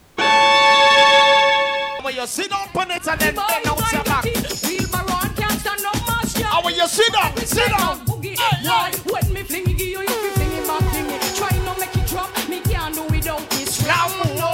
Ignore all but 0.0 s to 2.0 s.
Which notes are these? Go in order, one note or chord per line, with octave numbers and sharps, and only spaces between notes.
C#5 A5